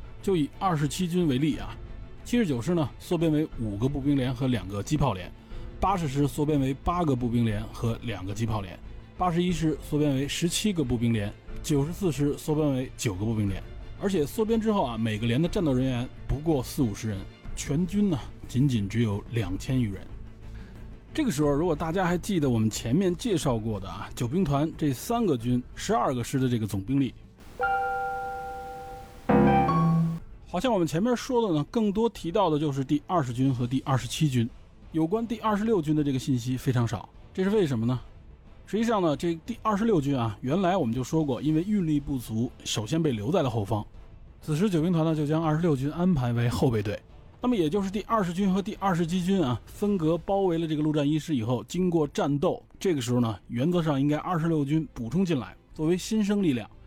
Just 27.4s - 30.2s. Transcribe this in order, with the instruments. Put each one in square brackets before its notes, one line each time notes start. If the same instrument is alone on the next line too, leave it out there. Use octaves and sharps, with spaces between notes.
[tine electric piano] B4 G5 F6
[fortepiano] C#2 [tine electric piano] F3 G#3 C4
[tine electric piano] G5
[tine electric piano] E3 [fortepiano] C#6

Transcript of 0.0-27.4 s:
就以二十七军为例啊，七十九师呢缩编为五个步兵连和两个机炮连。八十师缩编为八个步兵连和两个机炮连，八十一师缩编为十七个步兵连，九十四师缩编为九个步兵连。而且缩编之后啊，每个连的战斗人员不过四五十人，全军呢仅仅只有两千余人。这个时候，如果大家还记得我们前面介绍过的啊，九兵团这三个军十二个师的这个总兵力，